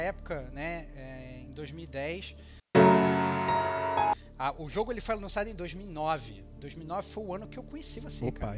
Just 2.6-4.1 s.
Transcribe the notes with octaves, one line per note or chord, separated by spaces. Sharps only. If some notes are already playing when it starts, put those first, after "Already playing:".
F#2 C#3 F#3 A3 A#5
A#5
G#5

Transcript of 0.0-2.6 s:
época, né, é, em 2010.